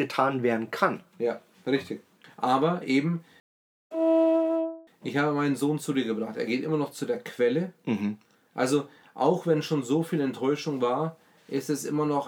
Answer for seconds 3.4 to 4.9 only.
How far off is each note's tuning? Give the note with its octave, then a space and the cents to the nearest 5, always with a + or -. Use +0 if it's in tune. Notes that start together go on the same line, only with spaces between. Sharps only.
E4 -20